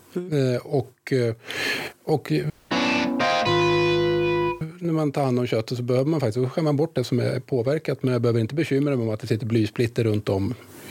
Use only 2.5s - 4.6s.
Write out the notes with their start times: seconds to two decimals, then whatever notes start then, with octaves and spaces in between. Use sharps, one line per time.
2.72 F#3 B3 C#4 D4 E4
3.20 A#3 C5 D#5 F5 G5
3.46 G#1 F4 B4